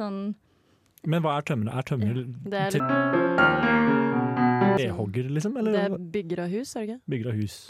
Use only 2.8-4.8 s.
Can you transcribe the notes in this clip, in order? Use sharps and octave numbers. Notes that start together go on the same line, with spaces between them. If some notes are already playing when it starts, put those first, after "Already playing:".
Already playing: C3 E6
C#4
F3
D#2 F6
A#3
C#3
B2
B2
G3